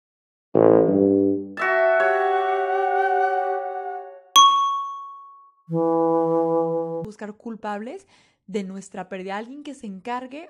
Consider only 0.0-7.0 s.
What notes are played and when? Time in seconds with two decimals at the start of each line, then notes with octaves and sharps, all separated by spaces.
0.54 A1
0.88 G2
1.57 F#4 E5 A5
2.00 G4 C#5 F#5
4.36 C#6
5.69 E3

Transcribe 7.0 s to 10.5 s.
buscar culpables de nuestra pérdida, alguien que se encargue